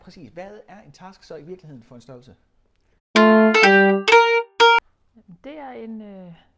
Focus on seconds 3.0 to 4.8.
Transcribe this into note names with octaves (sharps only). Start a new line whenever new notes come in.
A3 F4
A4
G3 G4
A4
A#4
A#4